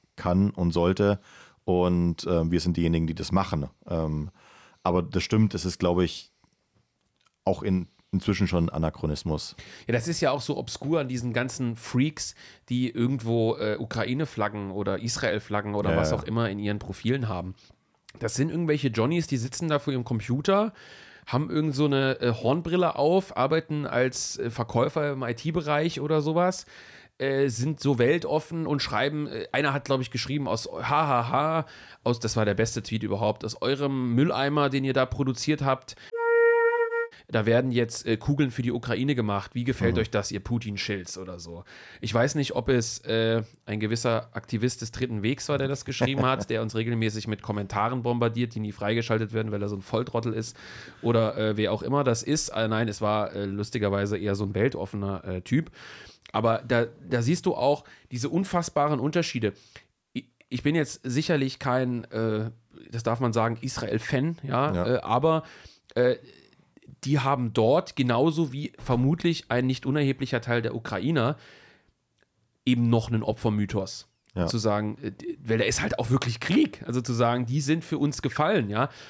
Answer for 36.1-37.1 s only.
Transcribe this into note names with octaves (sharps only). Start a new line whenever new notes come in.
A#4
A#4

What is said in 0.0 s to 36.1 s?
kann und sollte und äh, wir sind diejenigen, die das machen. Ähm, aber das stimmt, es ist, glaube ich, auch in, inzwischen schon Anachronismus. Ja, das ist ja auch so obskur an diesen ganzen Freaks, die irgendwo äh, Ukraine-Flaggen oder Israel-Flaggen oder ja, was auch immer in ihren Profilen haben. Das sind irgendwelche Johnnies, die sitzen da vor ihrem Computer, haben irgend so eine äh, Hornbrille auf, arbeiten als äh, Verkäufer im IT-Bereich oder sowas äh, sind so weltoffen und schreiben, äh, einer hat, glaube ich, geschrieben aus hahaha, aus, das war der beste Tweet überhaupt, aus eurem Mülleimer, den ihr da produziert habt,